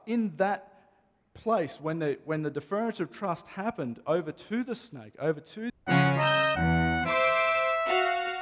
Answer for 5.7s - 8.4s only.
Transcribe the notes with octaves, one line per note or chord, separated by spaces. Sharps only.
C#3 F3 C#4 F#5
D#5 A#5 E6 G6
E2 F#5
C5 E5 D6 E6
F#4 F5